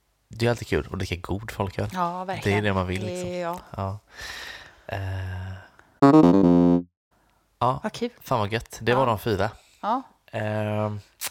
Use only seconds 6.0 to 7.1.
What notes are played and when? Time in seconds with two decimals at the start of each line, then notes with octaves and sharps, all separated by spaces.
6.02 C#3
6.12 D#3
6.23 F2
6.33 G2
6.43 F2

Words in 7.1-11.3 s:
ja, vad kul. fan vad gött. Det Ja. var de fyra. Ja, Eh,